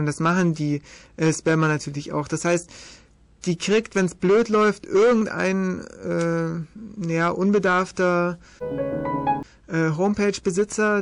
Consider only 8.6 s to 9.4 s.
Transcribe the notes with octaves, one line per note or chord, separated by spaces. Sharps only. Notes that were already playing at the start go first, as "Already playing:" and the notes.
Already playing: D#2 G#3 D#4 B4
C#3
C#5
D#2
B5
C#3
G#5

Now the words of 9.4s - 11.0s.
äh, Homepage-Besitzer,